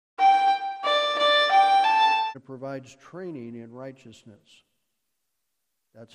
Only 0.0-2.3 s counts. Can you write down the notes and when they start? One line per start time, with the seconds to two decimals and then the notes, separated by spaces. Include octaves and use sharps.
0.19 G5
0.84 D5
1.18 D5
1.51 G5
1.84 A5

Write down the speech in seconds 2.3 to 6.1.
it provides training in righteousness. That's